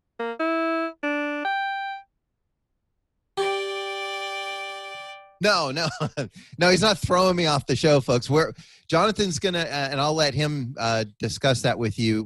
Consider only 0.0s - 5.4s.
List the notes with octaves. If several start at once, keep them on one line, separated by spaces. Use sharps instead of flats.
A#3
E4
D4
G5
G4 D5 G5